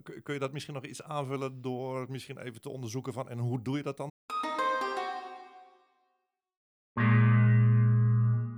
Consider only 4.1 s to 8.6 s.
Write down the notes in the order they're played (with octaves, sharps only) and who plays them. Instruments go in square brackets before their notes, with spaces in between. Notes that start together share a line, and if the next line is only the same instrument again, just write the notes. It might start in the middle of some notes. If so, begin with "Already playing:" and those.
[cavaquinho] D#6
D#4
C5
G4
F#4
[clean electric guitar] A#2 G#3